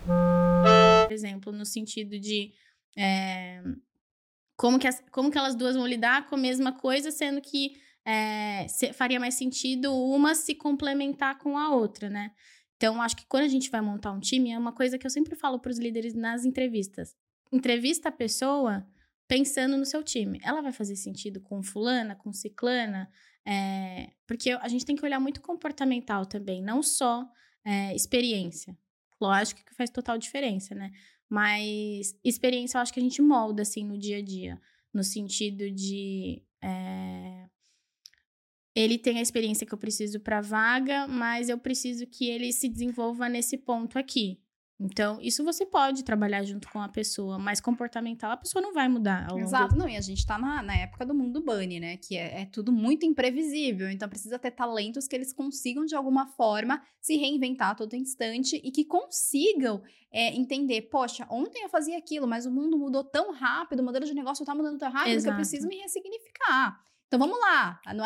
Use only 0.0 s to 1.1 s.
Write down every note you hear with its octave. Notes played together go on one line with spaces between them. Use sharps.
F3
A4 E5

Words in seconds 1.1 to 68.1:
exemplo, no sentido de. É, como, que as, como que elas duas vão lidar com a mesma coisa, sendo que é, faria mais sentido uma se complementar com a outra, né? Então, acho que quando a gente vai montar um time, é uma coisa que eu sempre falo para os líderes nas entrevistas. Entrevista a pessoa pensando no seu time. Ela vai fazer sentido com fulana, com ciclana? É, porque a gente tem que olhar muito comportamental também, não só é, experiência. Lógico que faz total diferença, né? Mas experiência eu acho que a gente molda, assim, no dia a dia. No sentido de... É, ele tem a experiência que eu preciso para vaga, mas eu preciso que ele se desenvolva nesse ponto aqui. Então, isso você pode trabalhar junto com a pessoa, mas comportamental a pessoa não vai mudar. Exato, não, e a gente tá na, na época do mundo bunny, né? Que é, é, tudo muito imprevisível, então precisa ter talentos que eles consigam, de alguma forma, se reinventar a todo instante e que consigam é, entender, poxa, ontem eu fazia aquilo, mas o mundo mudou tão rápido, o modelo de negócio tá mudando tão rápido Exato. que eu preciso me ressignificar. Então vamos lá, não